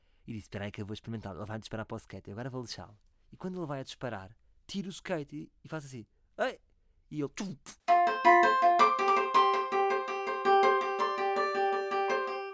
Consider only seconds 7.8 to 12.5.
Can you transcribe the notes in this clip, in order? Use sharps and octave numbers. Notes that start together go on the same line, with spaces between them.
F4
C5
F4 B5
C5
F4
C5 D6
G4
D6
C5
G4 C6
C5
G4
C5
G4
C5
G4
C5
G4
D5 C6
G4
D5
G4
D5
G4
C5
G4